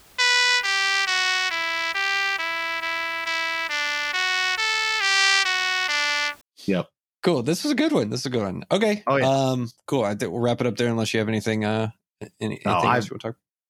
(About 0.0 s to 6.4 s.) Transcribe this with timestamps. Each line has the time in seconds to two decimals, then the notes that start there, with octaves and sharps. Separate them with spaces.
0.19 B4
0.64 G4
1.07 F#4
1.51 E4
1.95 G4
2.39 E4
2.82 E4
3.26 E4
3.69 D4
4.13 F#4
4.58 A4
5.01 G4
5.45 F#4
5.89 D4